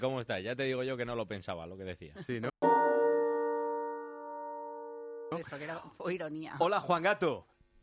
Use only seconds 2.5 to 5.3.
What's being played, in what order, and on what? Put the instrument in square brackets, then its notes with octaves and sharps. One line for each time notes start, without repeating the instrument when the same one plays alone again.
[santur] D4 A#4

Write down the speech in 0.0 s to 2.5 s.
¿Cómo estás? Ya te digo yo que no lo pensaba lo que decía. Sí, ¿no?